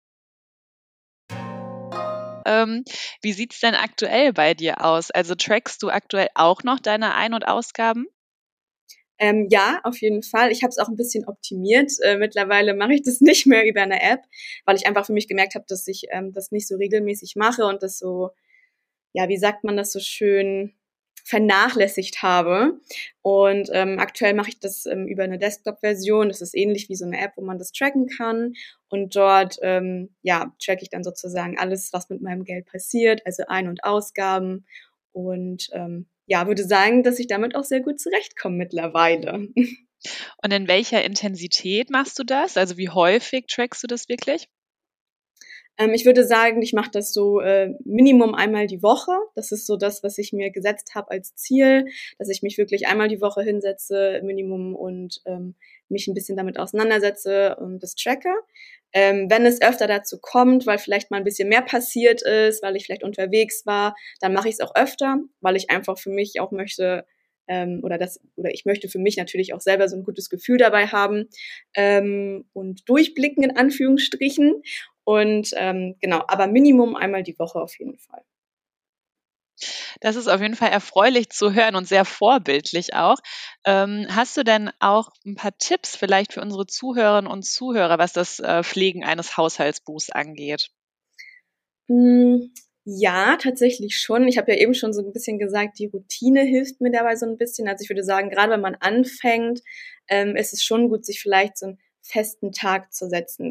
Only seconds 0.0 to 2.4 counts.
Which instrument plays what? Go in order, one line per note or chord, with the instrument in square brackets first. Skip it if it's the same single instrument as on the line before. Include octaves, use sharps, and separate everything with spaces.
[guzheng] A#2 F#3 C4
[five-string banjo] F4 D#5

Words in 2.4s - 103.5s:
Ähm, wie sieht's denn aktuell bei dir aus? Also trackst du aktuell auch noch deine Ein- und Ausgaben? Ähm, ja, auf jeden Fall. Ich habe es auch ein bisschen optimiert. Äh, mittlerweile mache ich das nicht mehr über eine App, weil ich einfach für mich gemerkt habe, dass ich ähm, das nicht so regelmäßig mache und das so, ja, wie sagt man das so schön, vernachlässigt habe. Und ähm, aktuell mache ich das ähm, über eine Desktop-Version. Das ist ähnlich wie so eine App, wo man das tracken kann. Und dort, ähm, ja, track ich dann sozusagen alles, was mit meinem Geld passiert, also Ein- und Ausgaben. Und ähm, ja, würde sagen, dass ich damit auch sehr gut zurechtkomme mittlerweile. Und in welcher Intensität machst du das? Also wie häufig trackst du das wirklich? Ähm, ich würde sagen, ich mache das so äh, Minimum einmal die Woche. Das ist so das, was ich mir gesetzt habe als Ziel, dass ich mich wirklich einmal die Woche hinsetze, Minimum, und ähm, mich ein bisschen damit auseinandersetze und das tracke. Ähm, wenn es öfter dazu kommt, weil vielleicht mal ein bisschen mehr passiert ist, weil ich vielleicht unterwegs war, dann mache ich es auch öfter, weil ich einfach für mich auch möchte, ähm, oder das, oder ich möchte für mich natürlich auch selber so ein gutes Gefühl dabei haben ähm, und durchblicken in Anführungsstrichen. Und ähm, genau, aber Minimum einmal die Woche auf jeden Fall. Das ist auf jeden Fall erfreulich zu hören und sehr vorbildlich auch. Ähm, hast du denn auch ein paar Tipps vielleicht für unsere Zuhörerinnen und Zuhörer, was das äh, Pflegen eines Haushaltsbuchs angeht? Hm, ja, tatsächlich schon. Ich habe ja eben schon so ein bisschen gesagt, die Routine hilft mir dabei so ein bisschen. Also ich würde sagen, gerade wenn man anfängt, ähm, ist es schon gut, sich vielleicht so einen festen Tag zu setzen.